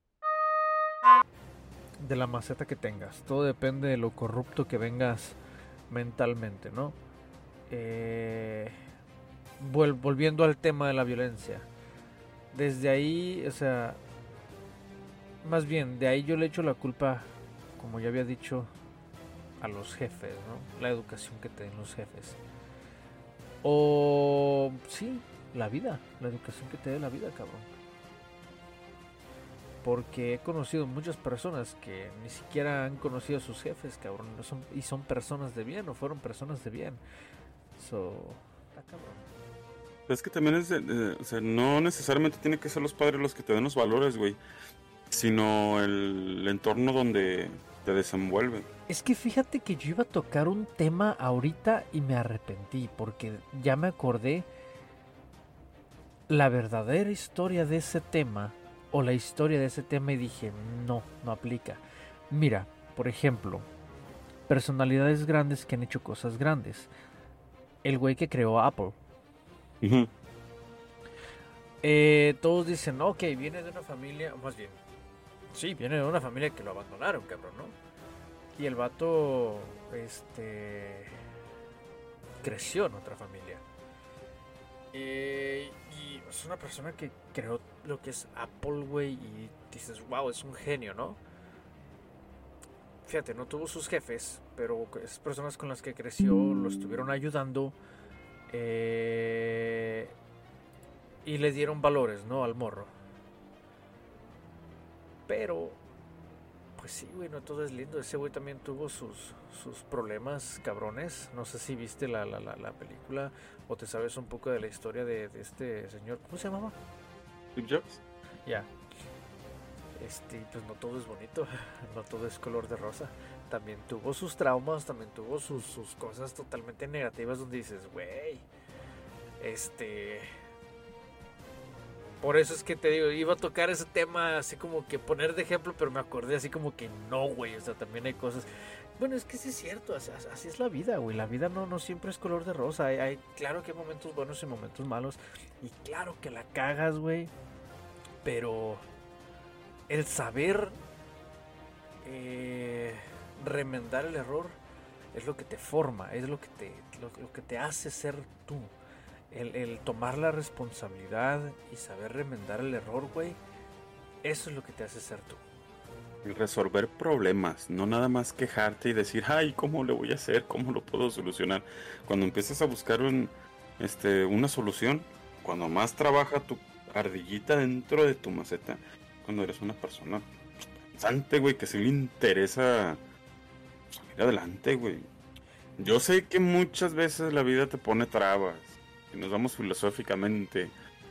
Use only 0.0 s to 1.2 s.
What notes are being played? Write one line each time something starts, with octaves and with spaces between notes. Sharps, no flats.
D#5
B3 C6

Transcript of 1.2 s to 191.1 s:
de la maceta que tengas. Todo depende de lo corrupto que vengas mentalmente, ¿no? Eh, volviendo al tema de la violencia. Desde ahí, o sea, más bien, de ahí yo le echo la culpa, como ya había dicho, a los jefes, ¿no? La educación que te den los jefes. O sí, la vida, la educación que te dé la vida, cabrón. Porque he conocido muchas personas que ni siquiera han conocido a sus jefes, cabrón. son, y son personas de bien o fueron personas de bien. So, está cabrón. Es que también es, o sea, no necesariamente tiene que ser los padres los que te den los valores, güey, sino el entorno donde te desenvuelve. Es que fíjate que yo iba a tocar un tema ahorita y me arrepentí porque ya me acordé la verdadera historia de ese tema o la historia de ese tema y dije, no, no aplica. Mira, por ejemplo, personalidades grandes que han hecho cosas grandes. El güey que creó Apple. Eh, todos dicen, ok, viene de una familia, más bien, sí, viene de una familia que lo abandonaron, cabrón, ¿no? Y el vato, este, creció en otra familia. Eh, y es una persona que creó lo que es Apple, güey, y dices, wow, es un genio, ¿no? Fíjate, no tuvo sus jefes, pero esas personas con las que creció lo estuvieron ayudando eh, y le dieron valores, ¿no? Al morro. Pero pues sí, güey, no todo es lindo. Ese güey también tuvo sus, sus problemas cabrones. No sé si viste la, la, la, película o te sabes un poco de la historia de, este señor. ¿Cómo se llamaba? Steve Jobs. Ya. Este, pues no todo es bonito, no todo es color de rosa. También tuvo sus traumas, también tuvo sus, sus cosas totalmente negativas donde dices, güey, este, por eso es que te digo, iba a tocar ese tema así como que poner de ejemplo, pero me acordé así como que no, güey. O sea, también hay cosas. Bueno, es que sí es cierto, así, es la vida, güey. La vida no, no siempre es color de rosa. Hay, claro que hay momentos buenos y momentos malos. Y claro que la cagas, güey. Pero el saber eh, remendar el error es lo que te forma, es lo que te, lo que te hace ser tú. El, el tomar la responsabilidad y saber remendar el error, güey, eso es lo que te hace ser tú. Resolver problemas, no nada más quejarte y decir, ay, ¿cómo le voy a hacer? ¿Cómo lo puedo solucionar? Cuando empiezas a buscar un, este, una solución, cuando más trabaja tu ardillita dentro de tu maceta, cuando eres una persona pensante, güey, que si le interesa salir adelante, güey. Yo sé que muchas veces la vida te pone trabas, y nos vamos filosóficamente,